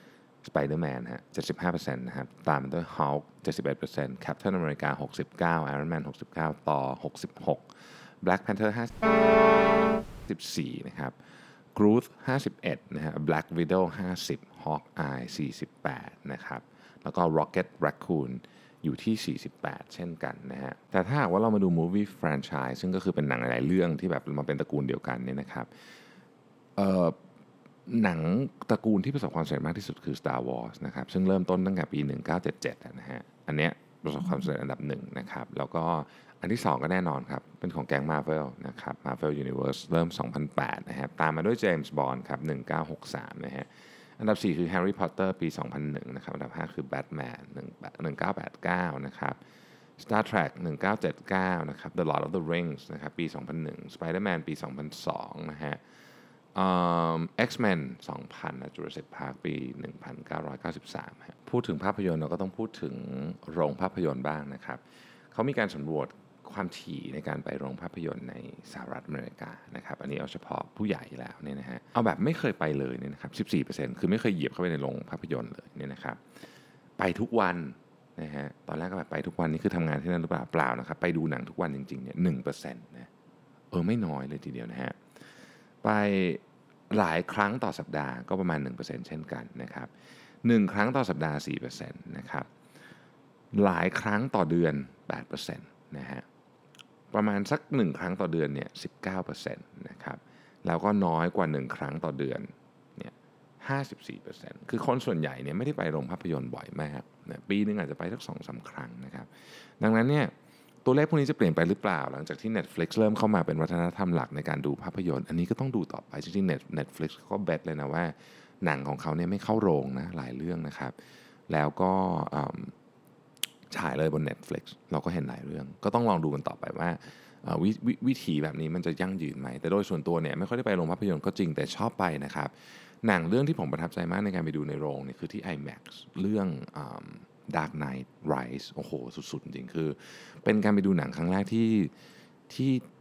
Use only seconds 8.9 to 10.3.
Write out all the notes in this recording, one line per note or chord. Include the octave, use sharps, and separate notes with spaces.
C#3 G3 A3